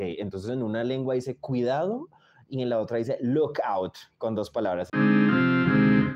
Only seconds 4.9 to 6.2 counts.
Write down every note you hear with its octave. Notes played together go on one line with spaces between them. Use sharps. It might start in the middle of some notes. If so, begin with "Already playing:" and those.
D3 G#3 C4 D#4
C3 F3 C4 F4
D2 C3 D#3 G#3 C4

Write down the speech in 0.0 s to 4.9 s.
Entonces, en una lengua dice cuidado y en la otra dice look out con dos palabras.